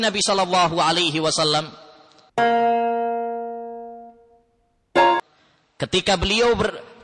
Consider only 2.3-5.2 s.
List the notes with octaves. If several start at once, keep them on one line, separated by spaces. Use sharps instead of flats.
A#3
F4 C#5 A5 A#5